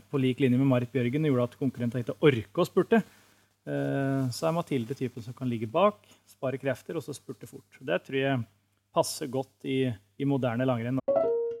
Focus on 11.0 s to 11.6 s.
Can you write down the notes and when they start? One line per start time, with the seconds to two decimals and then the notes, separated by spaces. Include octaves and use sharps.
11.08 C#5
11.16 E5
11.23 A#4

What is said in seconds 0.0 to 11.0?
på lik linje med Marit Bjørgen, gjorde at konkurrentene ikke orka å spurte. Eh, så er Mathilde typen som kan ligge bak, spare krefter og så spurte fort. Det tror jeg passer godt i, i moderne langrenn.